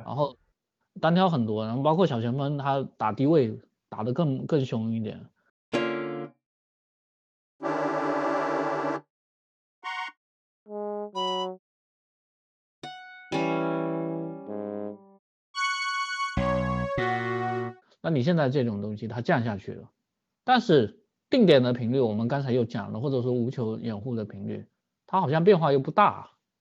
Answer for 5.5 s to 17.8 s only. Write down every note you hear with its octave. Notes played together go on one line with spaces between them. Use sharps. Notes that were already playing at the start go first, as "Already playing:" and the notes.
D3 A#3 C#4 F4
D3 D#3 C#4 D4 E4 G4
F#5 A#5 C6 C#6
G#3
F#3 B5
F#5
E3 G3 C#4
G#2
C#6 F#6 C#7
B1 C#5
A#2 F#4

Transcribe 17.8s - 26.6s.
那你现在这种东西它降下去了，但是定点的频率我们刚才又讲了，或者说无球掩护的频率，它好像变化又不大。